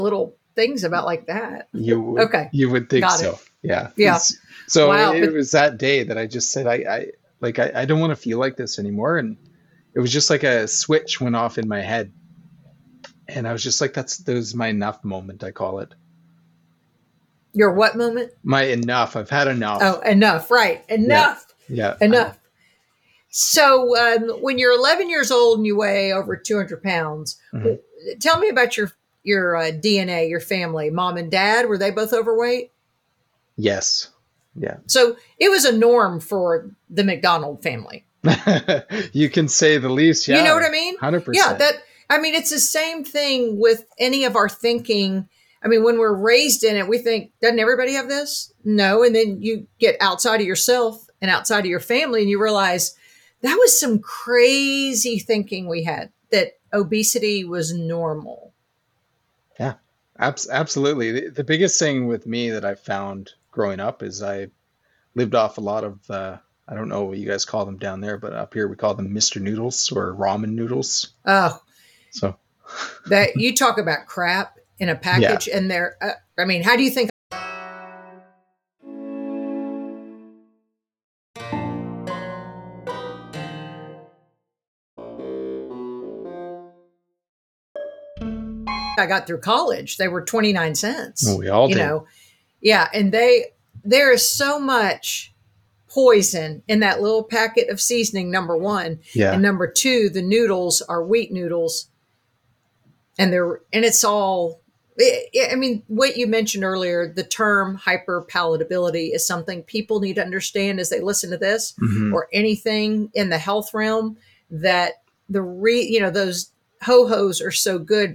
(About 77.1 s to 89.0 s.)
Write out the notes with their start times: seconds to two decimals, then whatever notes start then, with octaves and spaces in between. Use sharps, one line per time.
77.31 F#3 E4 F#4 G4
78.84 A3 C#4 E4
81.36 A#2 A#3
81.52 A#1 A5
82.07 F#3 C#5 C6
82.87 D#4 G4 B4 B5
83.33 D#3 F3
84.97 A#1
85.18 C2
85.70 B2
86.01 A1
86.25 F3
87.76 D5
88.17 D1 A3
88.67 G#5 C6 C#6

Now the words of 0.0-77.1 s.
little things about like that. you would, Okay. you would think Got it. so. Yeah, Yeah. It's- So Wow, it, but- was that day that I just said I, I like I, I don't want to feel like this anymore, and it was just like a switch went off in my head, and I was just like, that's that was my enough moment. I call it Your what moment? my enough. I've had enough. Oh, enough. Right. Enough. Yeah, Enough. So um, when you're 11 years old and you weigh over 200 pounds, Mhm. tell me about your your uh, DNA, your family, mom and dad. Were they both overweight? Yes. Yeah. So it was a norm for the McDonald family. you can say the least. Yeah. You know what I mean? 100%. Yeah, that I mean it's the same thing with any of our thinking. I mean, when we're raised in it, we think, doesn't everybody have this? No. And then you get outside of yourself and outside of your family and you realize that was some crazy thinking we had that obesity was normal. Abs- absolutely. The, the biggest thing with me that I found growing up is I lived off a lot of, uh, I don't know what you guys call them down there, but up here we call them Mr. Noodles or ramen noodles. Oh, So, that you talk about crap in a package and they're, uh, I mean, how do you think